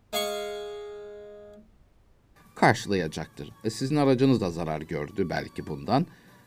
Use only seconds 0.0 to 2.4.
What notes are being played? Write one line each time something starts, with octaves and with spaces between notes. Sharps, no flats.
G#3 F5 C#6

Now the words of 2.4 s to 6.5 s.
karşılayacaktır. E, sizin aracınız da zarar gördü belki bundan.